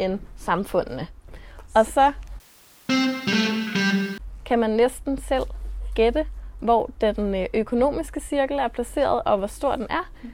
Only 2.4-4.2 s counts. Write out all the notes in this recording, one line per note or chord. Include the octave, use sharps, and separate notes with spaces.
C4
G3
A3
G3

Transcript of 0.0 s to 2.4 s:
end samfundene. Og så